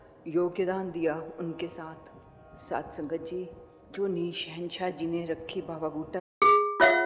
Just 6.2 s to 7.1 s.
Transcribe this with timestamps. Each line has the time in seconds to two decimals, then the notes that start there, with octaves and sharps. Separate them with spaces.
6.42 G#4
6.80 F4 C#5 E5 F#5